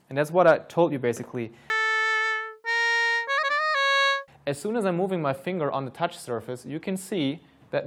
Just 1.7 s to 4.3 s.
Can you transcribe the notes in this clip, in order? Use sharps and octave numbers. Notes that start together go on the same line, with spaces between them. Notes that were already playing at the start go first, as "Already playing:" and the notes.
Already playing: A4
A#4
C#5
D#5
C#5
D5
D#5
C#5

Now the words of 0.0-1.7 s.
And that's what I told you basically.